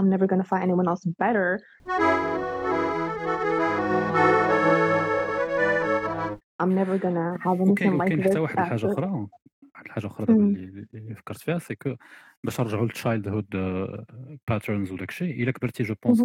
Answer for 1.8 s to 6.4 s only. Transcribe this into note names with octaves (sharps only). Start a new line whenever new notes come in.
F#4
F#2 E4 G#4
E3
F#4
F#2
A4
E3 E4 G#4
E3
A4
E3 G#4
F#4 A4
E3 G#4
A4
E4 G#4
G#2
F#4
E3
G#2 F#4 A4
E3
A4 C#5
E3
G#2
E3
A4
E3 B4
C#5
G#2 B4 D5
G#2 A4 C#5
E3 E4
E4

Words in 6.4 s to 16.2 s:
I'm never gonna have anything okay, like this. حتى واحد الحاجة أخرى. واحد الحاجة أخرى mm. اللي فكرت فيها سي كو باش نرجعوا للتشايلد هود باترنز وداك الشيء إلا كبرتي جو بونس mm-hmm.